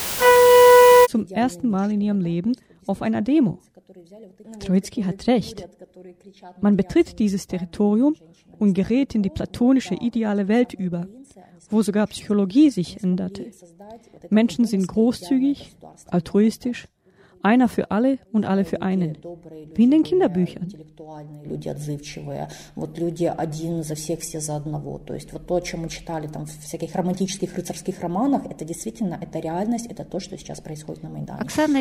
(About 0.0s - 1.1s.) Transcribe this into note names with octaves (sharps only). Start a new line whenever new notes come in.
B4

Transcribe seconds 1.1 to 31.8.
zum ersten Mal in ihrem Leben auf einer Demo. Troitsky hat recht. Man betritt dieses Territorium und gerät in die platonische ideale Welt über, wo sogar Psychologie sich änderte. Menschen sind großzügig, altruistisch, einer für alle und alle für einen. Wie in den Kinderbüchern. Оксана